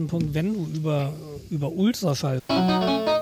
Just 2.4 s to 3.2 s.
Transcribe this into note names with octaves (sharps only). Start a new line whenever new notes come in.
C#4 E4
F#3
D#4
A3
C#4
D#4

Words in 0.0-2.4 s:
ein Punkt, wenn du über, über Ultraschall,